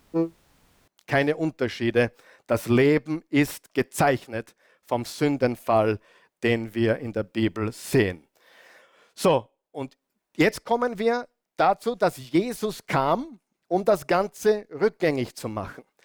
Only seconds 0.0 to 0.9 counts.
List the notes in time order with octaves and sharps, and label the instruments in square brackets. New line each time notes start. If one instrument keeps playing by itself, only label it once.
[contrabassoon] E3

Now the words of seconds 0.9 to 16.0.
keine Unterschiede. Das Leben ist gezeichnet vom Sündenfall, den wir in der Bibel sehen. So, und jetzt kommen wir dazu, dass Jesus kam, um das Ganze rückgängig zu machen.